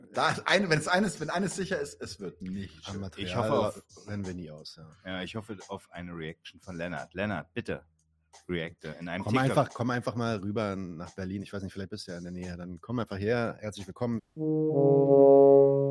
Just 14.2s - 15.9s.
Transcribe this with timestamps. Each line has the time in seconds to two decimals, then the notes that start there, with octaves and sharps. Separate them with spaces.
14.38 D#3
14.73 C#3
15.07 C#3